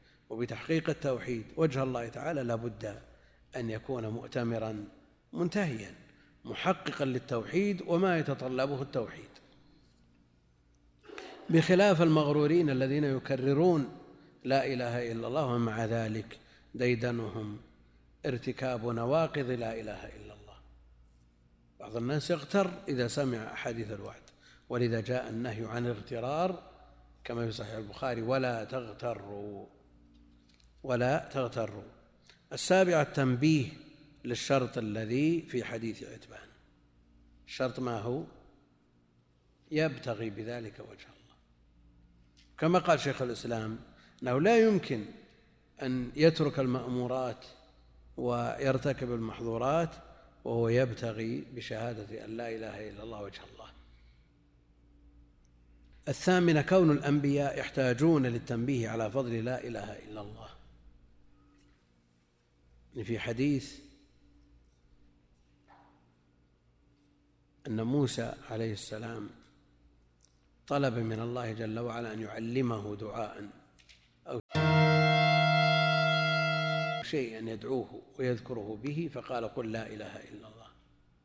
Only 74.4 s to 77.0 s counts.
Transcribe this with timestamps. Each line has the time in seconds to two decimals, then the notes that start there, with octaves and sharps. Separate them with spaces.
74.55 D#3 E5 F5